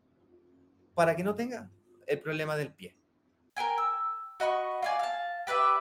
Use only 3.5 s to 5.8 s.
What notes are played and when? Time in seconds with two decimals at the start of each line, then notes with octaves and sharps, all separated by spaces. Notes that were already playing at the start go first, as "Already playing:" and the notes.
3.57 A#4 B4 G5 G#5
3.78 E6
4.40 F#4 D#5 B5 C#6
4.82 F4 D5 G#5
4.99 F5 A5
5.47 G4 B4 D5 E5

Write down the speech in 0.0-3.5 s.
para que no tenga el problema del pie.